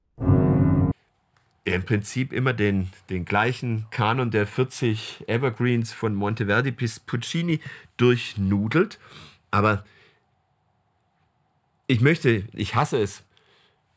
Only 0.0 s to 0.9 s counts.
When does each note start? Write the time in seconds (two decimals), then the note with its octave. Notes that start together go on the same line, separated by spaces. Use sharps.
0.20 G#1 F#2 C#3